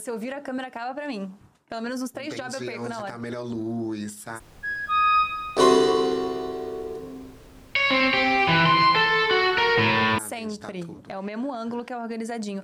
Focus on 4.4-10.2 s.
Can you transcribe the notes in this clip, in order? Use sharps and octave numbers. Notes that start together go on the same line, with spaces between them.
G#6
D#6
C2 D3 F#4 B5 C6
C#5
C4
G4
E3
C6
A4
F#4
A#4
A2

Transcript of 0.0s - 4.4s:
Se eu viro a câmera, acaba pra mim. Pelo menos uns três jobs eu entendi perco onde na tá a hora. melhor luz, sabe?